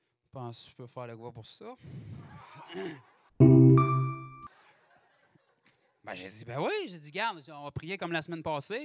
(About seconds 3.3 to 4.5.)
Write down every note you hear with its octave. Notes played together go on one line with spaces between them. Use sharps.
C3 E4
D6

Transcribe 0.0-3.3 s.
pense que je peux faire le quoi pour ça?